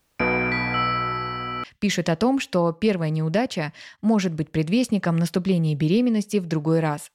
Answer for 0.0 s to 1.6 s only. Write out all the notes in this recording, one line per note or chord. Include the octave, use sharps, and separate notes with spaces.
B1 B2 B3 D7
B6
E6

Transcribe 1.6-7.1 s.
пишет о том, что первая неудача может быть предвестником наступления беременности в другой раз.